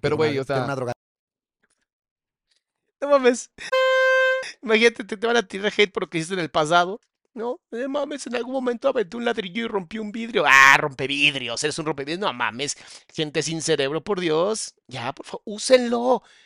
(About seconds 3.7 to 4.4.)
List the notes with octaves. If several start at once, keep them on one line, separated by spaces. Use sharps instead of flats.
C5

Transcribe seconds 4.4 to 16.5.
Imagínate, te, te van a tirar hate por lo que hiciste en el pasado. No, eh, mames, en algún momento aventé un ladrillo y rompí un vidrio. Ah, rompe vidrios, eres un rompevidrios. No mames, gente sin cerebro, por Dios. Ya, por favor, úsenlo.